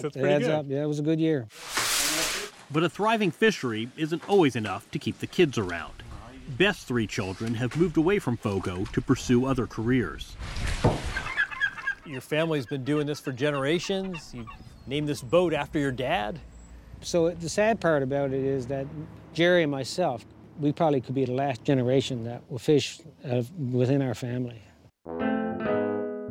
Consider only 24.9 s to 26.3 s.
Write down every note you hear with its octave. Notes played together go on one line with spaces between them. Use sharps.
E2
A3 C4
F2
A3
G#2 G#3 B3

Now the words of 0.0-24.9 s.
That's it pretty adds good. up. Yeah, it was a good year. But a thriving fishery isn't always enough to keep the kids around. Best's three children have moved away from Fogo to pursue other careers. Your family's been doing this for generations. You named this boat after your dad. So the sad part about it is that Jerry and myself, we probably could be the last generation that will fish uh, within our family.